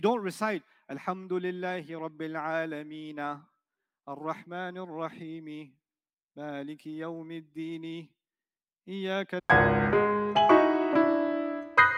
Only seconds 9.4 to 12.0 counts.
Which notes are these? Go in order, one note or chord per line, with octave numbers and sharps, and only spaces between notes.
G#1 C#2 F#5 G#6
G#3
E5 G#5 F#7
D#4 E4 F#4 E5 C#6
D4 E4
B5 D#6 F#6 G6 A#6 C7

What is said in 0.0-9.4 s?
don't recite Alhamdulillahi Rabbil Alameen, Ar-Rahman Ar-Rahim, Maliki Yawmiddin, Iyyaka